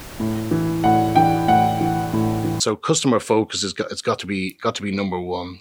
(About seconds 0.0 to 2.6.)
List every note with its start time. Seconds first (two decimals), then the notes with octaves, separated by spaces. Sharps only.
0.20 A2
0.51 E3
0.84 A2 F#5
1.16 E3 G5
1.48 A2 F#5
1.81 E3
2.13 A2
2.44 E3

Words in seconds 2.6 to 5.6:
So customer focus has got it's got to be got to be number one.